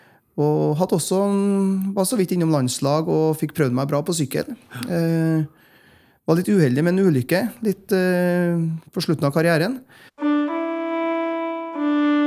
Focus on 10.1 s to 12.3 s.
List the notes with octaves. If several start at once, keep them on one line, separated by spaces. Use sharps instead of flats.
D4
E4
D4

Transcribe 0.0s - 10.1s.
Og hadde også, var så vidt innom landslag og fikk prøvd meg bra på sykkel. Eh, var litt uheldig med en ulykke litt eh, på slutten av karrieren.